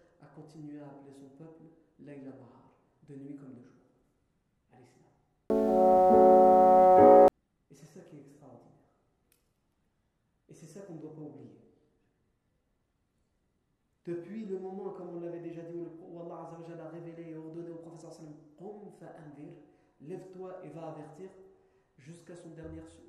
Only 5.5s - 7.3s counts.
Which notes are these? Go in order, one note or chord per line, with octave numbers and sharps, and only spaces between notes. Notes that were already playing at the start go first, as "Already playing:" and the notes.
Already playing: A3 C#4 F#4 A4
F#3
A3 C#4 F#4 A4
B3 D#4 G#4 C#5